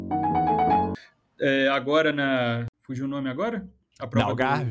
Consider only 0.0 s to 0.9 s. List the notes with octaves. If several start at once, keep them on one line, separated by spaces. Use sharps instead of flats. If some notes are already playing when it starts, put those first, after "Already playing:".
Already playing: F#1
D#3 F#5
G#5
E2 F#5
A3 G#5
F#5
F#1 G#5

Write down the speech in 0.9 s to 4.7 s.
É, agora na. Fugiu o nome agora? A prova da Algarve.